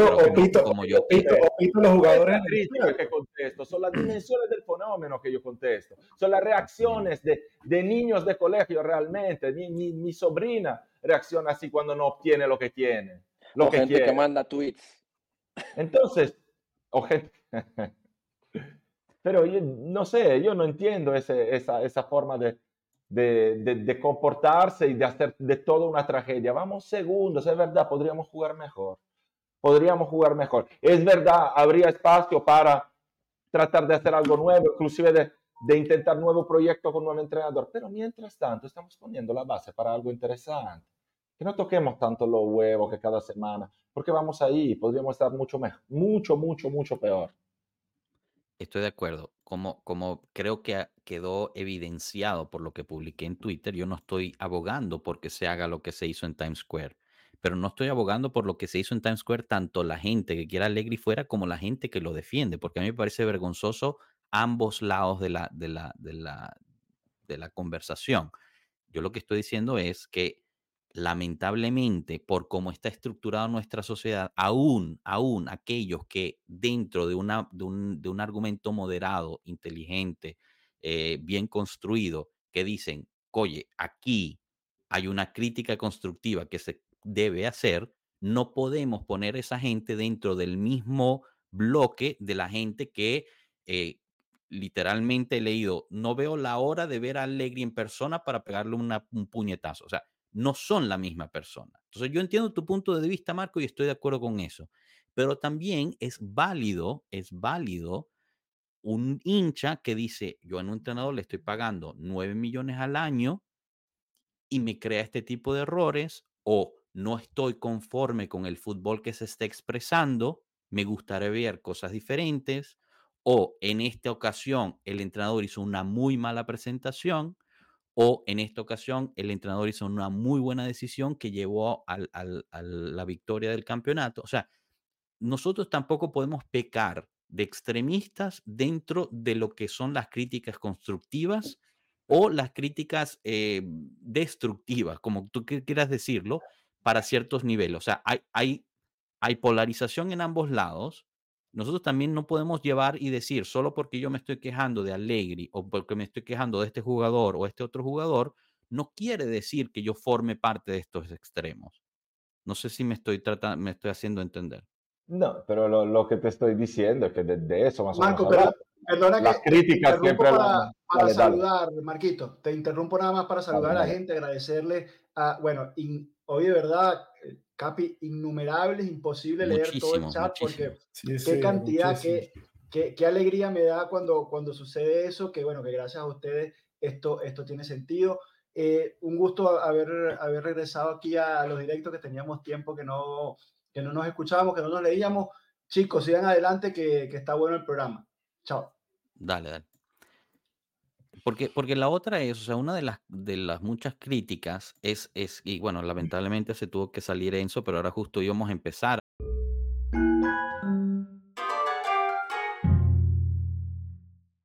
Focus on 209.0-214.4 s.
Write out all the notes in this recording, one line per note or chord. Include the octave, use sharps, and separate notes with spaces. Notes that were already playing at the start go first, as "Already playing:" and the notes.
B1
A#3 E4 G#5 F#6
C5 G#5 B5 F#6 G#6
G3
B3 F4 G4 C5
A4 D5 B5
G#4 A4 F#5 A5
G4 C5 F5 G5
F6
F#4 G#4 A#4 F#5
F2 B2 F3